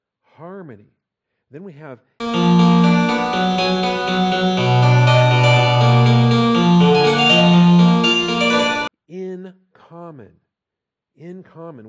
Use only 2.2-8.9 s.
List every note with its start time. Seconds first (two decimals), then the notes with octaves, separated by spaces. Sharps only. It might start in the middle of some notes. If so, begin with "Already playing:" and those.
Already playing: A#3
2.34 F3
2.59 A#3
2.84 D4
3.09 B3
3.33 F#3
3.58 F#3 G#5
3.83 B3
4.08 F#3
4.32 F#3
4.57 B2
4.83 D4
5.07 D4 D#5
5.31 B2
5.44 D5
5.56 B2
5.81 A#3
6.06 A#3
6.31 A#3
6.55 F3
6.81 D3
6.95 G#5
7.04 A#3 F#5
7.19 F5
7.29 F3 D#5
7.54 F3
7.79 A#3
8.04 F4 F5
8.29 A#3
8.41 D5
8.50 D4 B4
8.59 D5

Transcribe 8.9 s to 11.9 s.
in common. In common.